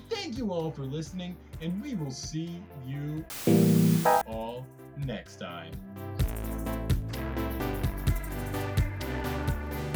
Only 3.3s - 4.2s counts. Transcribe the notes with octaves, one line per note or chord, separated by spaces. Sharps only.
A2 E3 G3 A#3
B4 D#5 E5 G5 G#5 A#5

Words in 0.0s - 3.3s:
thank you all for listening, and we will see you